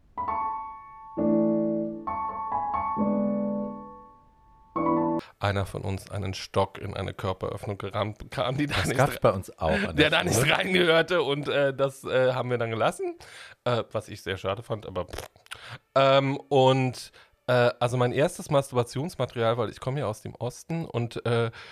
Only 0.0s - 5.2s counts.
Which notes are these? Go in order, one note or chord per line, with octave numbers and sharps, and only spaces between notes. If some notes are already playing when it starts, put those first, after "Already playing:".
B5
A5 C#6
E3 A3 D4
A5 C#6
A5 C#6
G#5 B5
A5 C#6
D3 G#3 B3 D4
E3 B3 D4 C#6
B5
A5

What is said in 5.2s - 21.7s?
einer von uns einen Stock in eine Körperöffnung gerammt bekam, die da Das nicht, bei uns auch. an der da nicht reingehörte. Und äh, das äh, haben wir dann gelassen, äh, was ich sehr schade fand. Aber ähm, und äh, also mein erstes Masturbationsmaterial, weil ich komme ja aus dem Osten und äh,